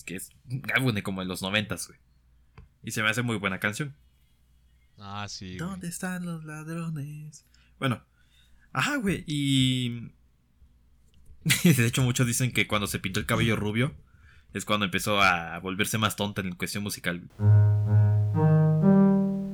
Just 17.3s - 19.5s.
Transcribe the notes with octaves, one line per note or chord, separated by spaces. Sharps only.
G#2
G#2
D#3
G3